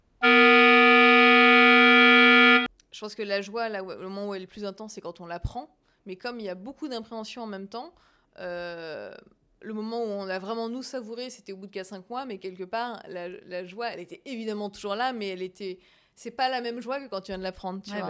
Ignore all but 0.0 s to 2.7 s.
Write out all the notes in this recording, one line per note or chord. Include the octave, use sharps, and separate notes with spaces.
B3 A#4